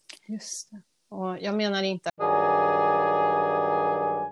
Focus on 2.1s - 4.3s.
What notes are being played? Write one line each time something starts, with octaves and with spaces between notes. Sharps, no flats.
G2 D#3 F#3 G#4 D5 G#5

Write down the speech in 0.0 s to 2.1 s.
Just det. Och jag menar inte